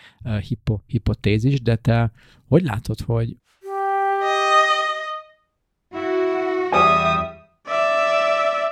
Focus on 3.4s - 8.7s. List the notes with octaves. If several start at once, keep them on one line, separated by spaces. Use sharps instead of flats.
G4
D#5
E4 F#4
E2 G3 C#5 E5 G#5 D#6
D5 E5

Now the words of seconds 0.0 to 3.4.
uh, hipo, hipotézis, de te hogy látod, hogy